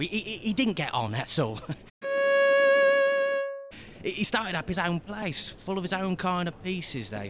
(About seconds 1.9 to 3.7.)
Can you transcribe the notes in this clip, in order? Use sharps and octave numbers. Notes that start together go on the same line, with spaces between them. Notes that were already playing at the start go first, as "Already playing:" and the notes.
C#5